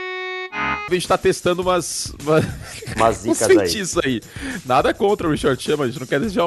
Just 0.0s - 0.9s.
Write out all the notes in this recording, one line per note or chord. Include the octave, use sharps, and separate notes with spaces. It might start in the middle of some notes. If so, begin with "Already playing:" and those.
Already playing: F#4 F#5
D2 C#3 G#3 B3 D4 G#4 G#5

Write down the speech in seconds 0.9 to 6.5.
gente tá testando umas. Umas, umas feitiços aí. aí. Nada contra o Richard Sherman, a gente não quer desejar